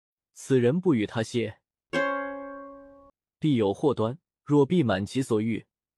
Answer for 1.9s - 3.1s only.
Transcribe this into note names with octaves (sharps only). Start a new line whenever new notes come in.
C#4 C5 C#5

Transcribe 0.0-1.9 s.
此人不与他歇，